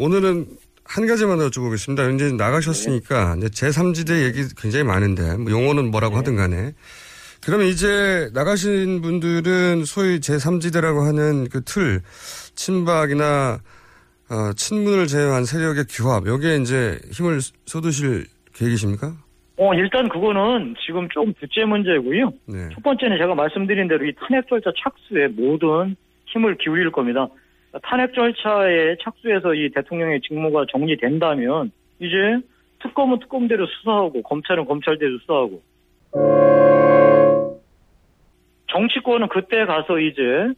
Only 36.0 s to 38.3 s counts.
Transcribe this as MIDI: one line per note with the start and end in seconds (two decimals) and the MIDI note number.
36.15 37.52 45
36.15 37.52 50
36.15 37.52 65
36.15 37.52 72
36.15 37.52 73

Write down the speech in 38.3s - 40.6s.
정치권은 그때 가서 이제